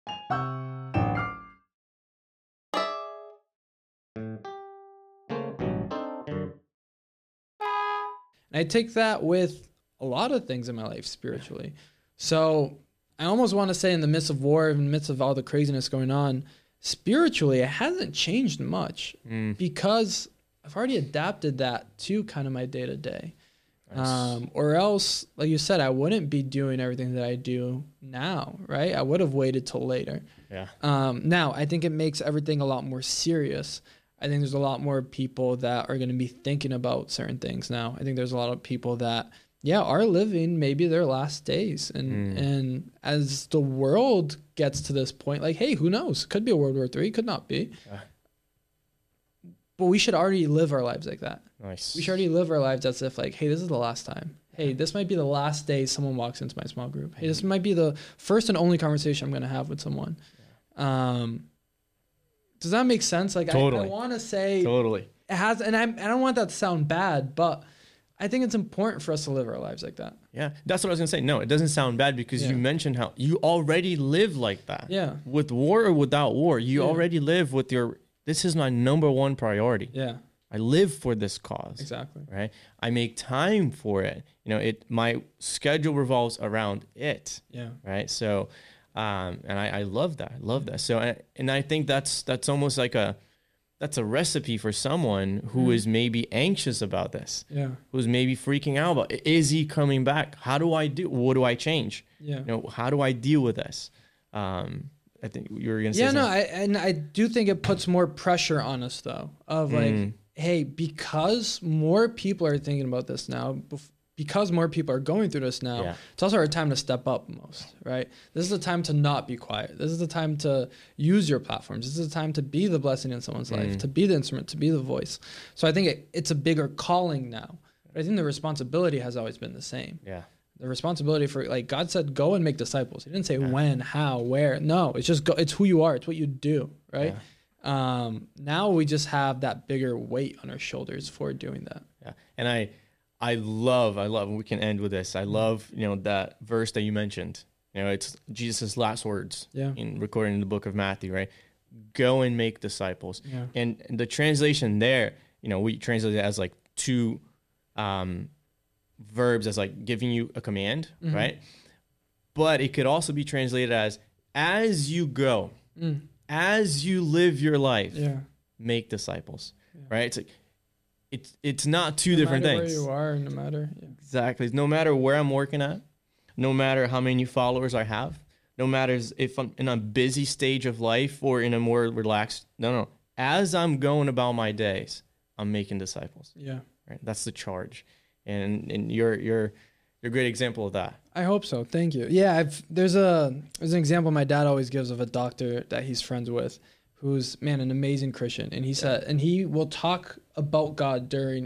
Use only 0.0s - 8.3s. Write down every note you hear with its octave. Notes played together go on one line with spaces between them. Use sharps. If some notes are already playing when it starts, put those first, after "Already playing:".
G#5 F7
C3 F#5 C#6 E6 G6
D1 A1 D3 G5 E7
D6 F6 C7
G#4 D5 E5
A2
G4
C#3 A3 A#3 C#4 C5
A1 G2 B2 F#3
C4 D4 D#4 A4 C5
F#2 D3
G#4 G#5 B5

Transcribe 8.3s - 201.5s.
And I take that with a lot of things in my life spiritually. So I almost want to say, in the midst of war, in the midst of all the craziness going on, spiritually, it hasn't changed much because I've already adapted that to kind of my day to day. Um, or else, like you said, I wouldn't be doing everything that I do now, right? I would have waited till later. yeah Um, now, I think it makes everything a lot more serious. I think there's a lot more people that are going to be thinking about certain things now. I think there's a lot of people that, yeah, are living maybe their last days, and and as the world gets to this point, like, hey, who knows? Could be a World War Three, could not be. Yeah. But we should already live our lives like that. nice We should already live our lives as if like, hey, this is the last time. Hey, this might be the last day someone walks into my small group. Hey, this might be the first and only conversation I'm going to have with someone. Um, does that make sense? Like, I- I, Totally. want to say totally it has, and I'm, I don't want that to sound bad, but I think it's important for us to live our lives like that. Yeah, that's what I was gonna say. No, it doesn't sound bad because Yeah. you mentioned how you already live like that. Yeah. With war or without war, you Yeah. already live with your. This is my number one priority. Yeah, I live for this cause. exactly. Right. I make time for it. You know, it. My schedule revolves around it. Yeah. Right. So, um, and I, I love that. I love that. So, and, and I think that's that's almost like a that's a recipe for someone who is maybe anxious about this, Yeah. who's maybe freaking out about is he coming back? How do I do? What do I change? Yeah. You know, how do I deal with this? Um, I think you were gonna say Yeah, no. I, and I do think it puts more pressure on us though. Of like, Mm. hey, because more people are thinking about this now, because more people are going through this now, Yeah. it's also our time to step up most, right? This is the time to not be quiet. This is the time to use your platforms. This is the time to be the blessing in someone's Mm. life, to be the instrument, to be the voice. So I think it, it's a bigger calling now. But I think the responsibility has always been the same yeah, the responsibility for like God said, go and make disciples. He didn't say when, how, where. No, it's just go. It's who you are. It's what you do, right? Um, now we just have that bigger weight on our shoulders for doing that. yeah. And I, I love, I love. We can end with this. I love, you know, that verse that you mentioned. You know, it's Jesus' last words. Yeah. In recording in the book of Matthew, right? Go and make disciples. Yeah. And the translation there, you know, we translate it as like two um, verbs as like giving you a command, Mm-hmm. right? But it could also be translated as as you go, as you live your life, Mm. Yeah. make disciples, right? It's like it's it's not two different no matter things. Where you are, no matter. Yeah. Exactly. No matter where I'm working at, no matter how many followers I have, no matter if I'm in a busy stage of life or in a more relaxed. No, no. As I'm going about my days, I'm making disciples. Yeah. Right. That's the charge, and and you're you're you're a great example of that. I hope so. Thank you. Yeah, I've, there's a there's an example my dad always gives of a doctor that he's friends with, who's man an amazing Christian, and he said and he will talk about God during